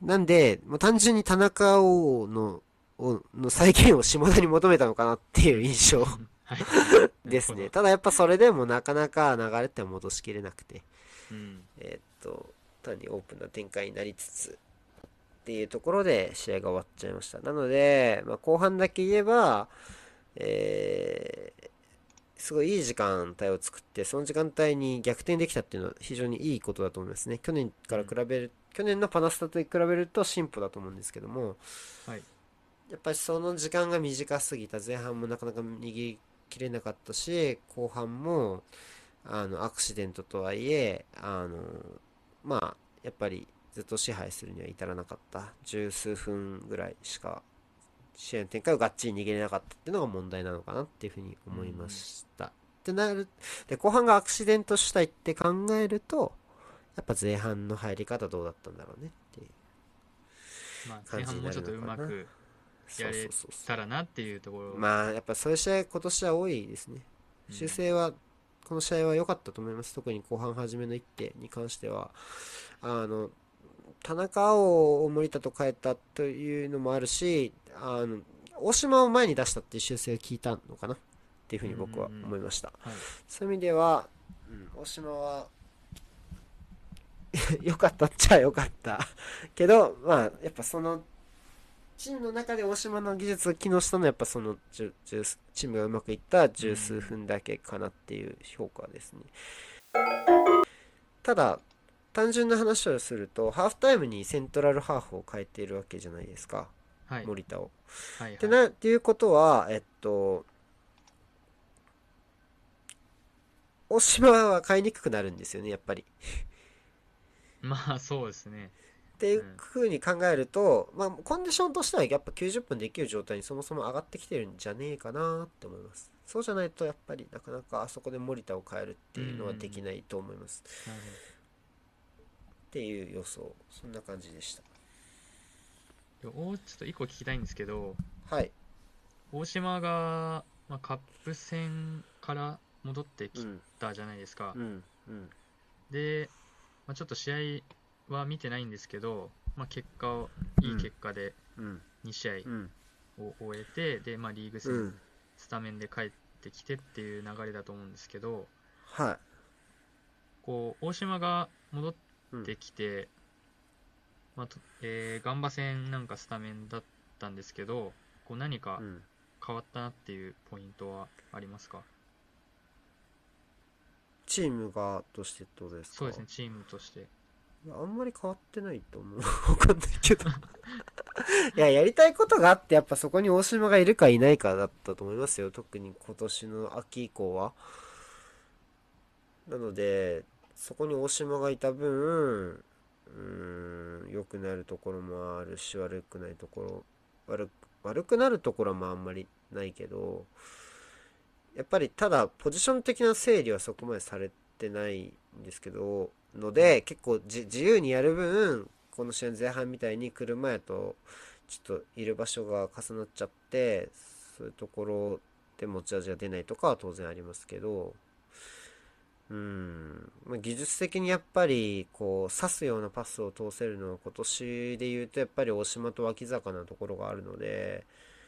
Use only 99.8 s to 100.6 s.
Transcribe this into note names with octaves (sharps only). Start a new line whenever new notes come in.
A#4 B4 D5 F#5 G5
D5 A5
D4 F4 D5 D#5 F5 F#5
F4 F#4 G#4 D5 C6 D#6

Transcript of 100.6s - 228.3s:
ただ、単純な話をすると、ハーフタイムにセントラルハーフを変えているわけじゃないですか。はい。森田を。はい。ってはいな、っていうことは、えっと、大島は買いにくくなるんですよね、やっぱり。まあ、そうですね。っていう風に考えると、まあ、コンディションとしてはやっぱ90分できる状態にそもそも上がってきてるんじゃねえかなって思います。そうじゃないとやっぱりなかなかあそこで森田を変えるっていうのはできないと思います。なるほっていう予想。そんな感じでした。ちょっと一個聞きたいんですけど、はい。大島が、まあ、カップ戦から戻ってきうん。たじゃないですか。うん。うん。で、まあ、ちょっと試合は見てないんですけど、まあ、結果を、いい結果でうん。2試うん。合を終えて、で、まあ、リーグう戦ん。スタメンで帰ってきてっていう流れだと思うんですけど、はこう、大島が戻っい。うんてきて、まあとえー、ガンバ戦なんかスタメンだったんですけど、こう何かうん。変わったなっていうポイントはありますか？チームがとしてってことですか？そうですね、チームとして。あんまり変わってないと思う。わかんないけど。いや、やりたいことがあって、やっぱそこに大島がいるかいないかだったと思いますよ。特に今年の秋以降は。なので、そこに大島がいた分、うーん、良くなるところもあるし、悪くないところ、悪く、悪くなるところもあんまりないけど、やっぱりただ、ポジション的な整理はそこまでされてないんですけど、ので、結構自由にやる分、この試合前半みたいに車やと、ちょっといる場所が重なっちゃって、そういうところで持ち味が出ないとかは当然ありますけど、うん、技術的にやっぱり、こう、刺すようなパスを通せるのは今年で言うとやっぱり大島と脇坂なところがあるので、